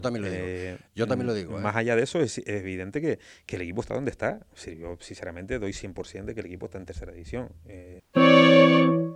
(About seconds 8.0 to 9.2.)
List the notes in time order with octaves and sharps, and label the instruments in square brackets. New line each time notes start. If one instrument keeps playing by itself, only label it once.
[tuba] E3 [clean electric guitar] C4 [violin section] C#5 D5 C#6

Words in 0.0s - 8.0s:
Yo también lo digo. yo también lo digo. Más allá de eso, es, evidente que, que, el equipo está donde está. yo, sinceramente, doy 100% de que el equipo está en tercera división.